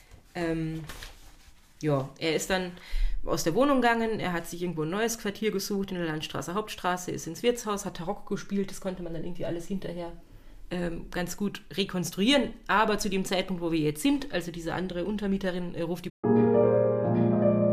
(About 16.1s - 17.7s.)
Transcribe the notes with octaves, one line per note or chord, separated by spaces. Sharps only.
A#2 G3 A#3 G#4
A#4
D5
C5
A#2 F3 G#3
D#5
D5